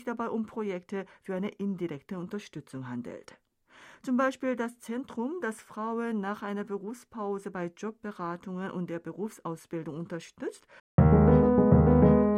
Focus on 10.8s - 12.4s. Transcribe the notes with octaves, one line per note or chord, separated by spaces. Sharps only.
D#2
G#3
B3
B3
G#3
D#2
B3
G#3